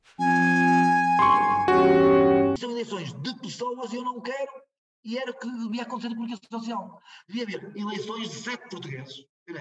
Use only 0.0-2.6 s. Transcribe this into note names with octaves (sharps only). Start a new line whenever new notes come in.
F3 C4 G#5
F#1 G2 C6 C#6
E2 G2 C#4 F#4 G4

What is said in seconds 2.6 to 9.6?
são eleições de pessoas eu não quero, e era o que devia acontecer na comunicação social. Devia haver eleições de sete portugueses.